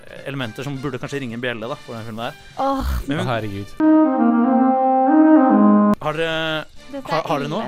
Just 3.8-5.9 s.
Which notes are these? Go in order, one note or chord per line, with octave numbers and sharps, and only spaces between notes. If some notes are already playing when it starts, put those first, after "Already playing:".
Already playing: D#4
C4
A#3
A#3
C4
C4
D#4
D#4
C4
G#3